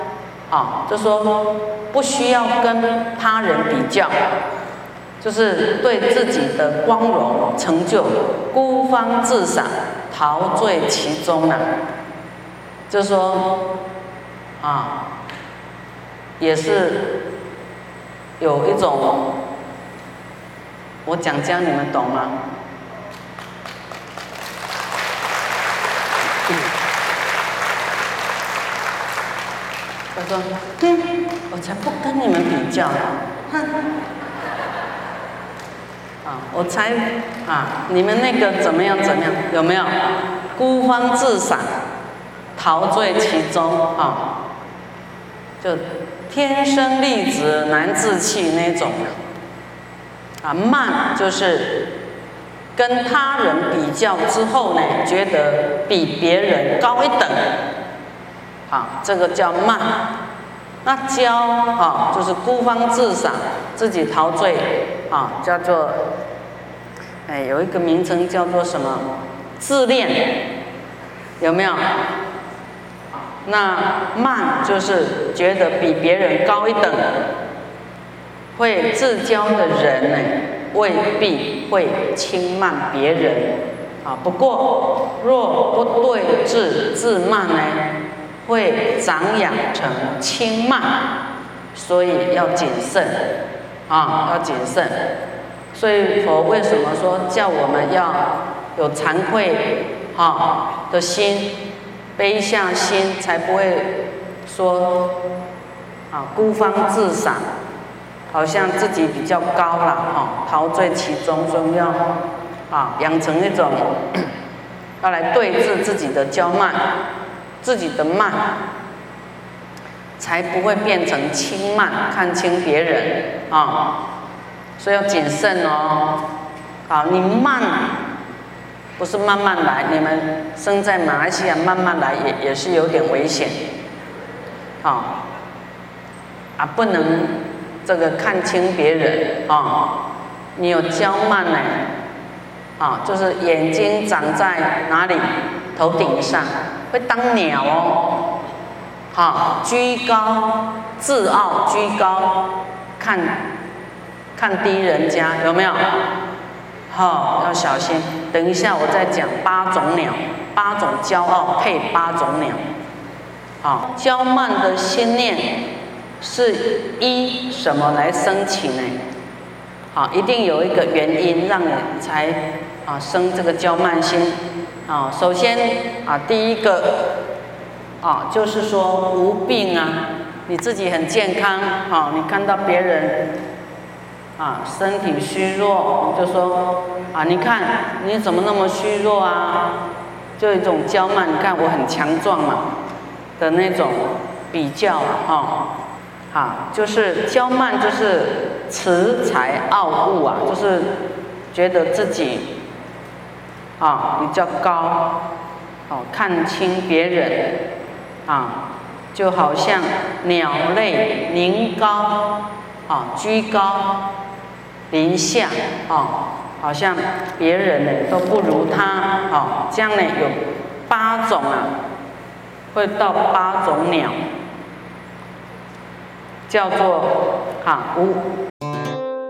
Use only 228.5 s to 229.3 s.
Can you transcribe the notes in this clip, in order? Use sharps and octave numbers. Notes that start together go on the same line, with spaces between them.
D3
B2
C4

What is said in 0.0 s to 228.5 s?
啊，就说不需要跟他人比较，就是对自己的光荣成就孤芳自赏，陶醉其中啊。就说啊，也是有一种。我讲这样你们懂吗？他说：“哼，我才不跟你们比较，哼，啊，我才啊，你们那个怎么样怎么样？有没有孤芳自赏，陶醉其中啊？就天生丽质难自弃那种。”啊，慢就是跟他人比较之后呢，觉得比别人高一等，啊，这个叫慢。那骄啊，就是孤芳自赏，自己陶醉，啊，叫做，哎，有一个名称叫做什么？自恋，有没有？那慢就是觉得比别人高一等。会自骄的人呢，未必会轻慢别人啊。不过，若不对治自慢呢，会长养成轻慢，所以要谨慎啊，要谨慎。所以佛为什么说叫我们要有惭愧啊的心、悲下心，才不会说啊孤芳自赏。好像自己比较高了哈，陶醉其中，所以要啊养成一种要来对治自己的骄慢，自己的慢，才不会变成轻慢，看清别人啊，所以要谨慎哦。好，你慢不是慢慢来，你们生在马来西亚慢慢来也也是有点危险，好啊不能。这个看清别人啊，你有娇慢呢，啊，就是眼睛长在哪里？头顶上，当鸟哦，好，居高自傲，居高看看低人家，有没有？好，要小心。等一下我再讲八种鸟，八种骄傲配八种鸟。好，骄慢的心念。是依什么来升起呢？好，一定有一个原因让你才啊生这个骄慢心啊。首先啊，第一个啊，就是说无病啊，你自己很健康啊，你看到别人啊身体虚弱，就说啊，你看你怎么那么虚弱啊？就一种娇慢，你看我很强壮嘛的那种比较啊。啊，就是娇慢，就是恃才傲物啊，就是觉得自己啊比较高，哦，看清别人啊，就好像鸟类临高啊，居高临下啊，好像别人呢都不如他啊，这样呢有八种啊，会到八种鸟。叫做哈无